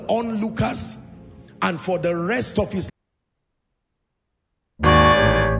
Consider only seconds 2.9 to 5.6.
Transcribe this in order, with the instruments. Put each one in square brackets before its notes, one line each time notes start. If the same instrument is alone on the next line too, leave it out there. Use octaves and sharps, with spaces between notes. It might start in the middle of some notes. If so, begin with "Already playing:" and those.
[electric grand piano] G#1 [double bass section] D#2 [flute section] F#4 C#6 [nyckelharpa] D5 G#5
[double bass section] A1 A2 [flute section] G4 C#5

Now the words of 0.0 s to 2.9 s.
onlookers. And for the rest of his